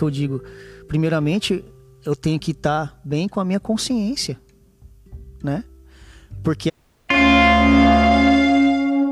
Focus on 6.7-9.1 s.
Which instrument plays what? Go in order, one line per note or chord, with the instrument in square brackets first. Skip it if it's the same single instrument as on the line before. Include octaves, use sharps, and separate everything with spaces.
[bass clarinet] D2 [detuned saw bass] C#4 [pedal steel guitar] F4 [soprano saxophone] F5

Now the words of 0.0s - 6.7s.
eu digo? Primeiramente eu tenho que estar tá bem com a minha consciência, né? Porque